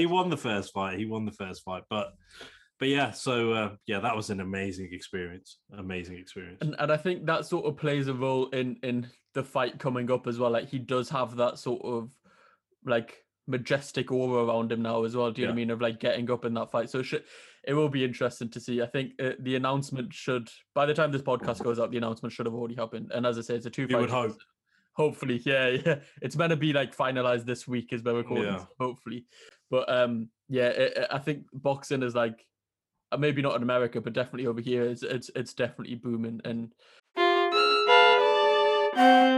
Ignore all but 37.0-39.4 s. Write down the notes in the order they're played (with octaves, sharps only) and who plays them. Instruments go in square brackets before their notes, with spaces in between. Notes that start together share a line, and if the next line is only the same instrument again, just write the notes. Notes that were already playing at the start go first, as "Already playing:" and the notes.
[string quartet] F4 [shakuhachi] G4
[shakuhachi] G#4 [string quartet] E6 F6
[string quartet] B4 F5 A5
D5 A5
[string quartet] C4 G6 [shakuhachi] F#5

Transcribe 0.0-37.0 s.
he won the first fight. He won the first fight, but but yeah. So uh, yeah, that was an amazing experience. Amazing experience. and and I think that sort of plays a role in in the fight coming up as well. Like he does have that sort of like majestic aura around him now as well. Do you know what I mean? Of like getting up in that fight. So it, should, it will be interesting to see. I think uh, the announcement should by the time this podcast goes out, the announcement should have already happened. And as I say, it's a two. You would hope. Hopefully, yeah, yeah. It's meant to be like finalized this week as we're recording. Yeah. so Hopefully, but um, yeah, it, it- I think boxing is like uh, maybe not in America, but definitely over here, it's it's it's definitely booming, and